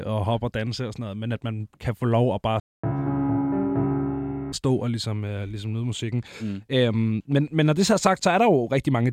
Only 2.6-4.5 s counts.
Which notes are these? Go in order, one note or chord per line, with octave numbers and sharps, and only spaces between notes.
C#2
C#3
C#2
G3
C#2